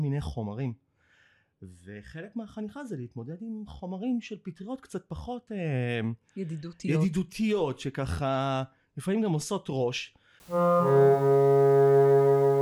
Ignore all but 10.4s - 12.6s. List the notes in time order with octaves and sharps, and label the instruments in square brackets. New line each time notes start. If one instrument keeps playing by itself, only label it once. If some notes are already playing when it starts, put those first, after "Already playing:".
[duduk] F3
C#3
C#3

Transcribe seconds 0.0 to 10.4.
מיני חומרים. וחלק מהחניכה זה להתמודד עם חומרים של פטריות קצת פחות ידידותיות, ידידותיות שככה לפעמים גם עושות ראש.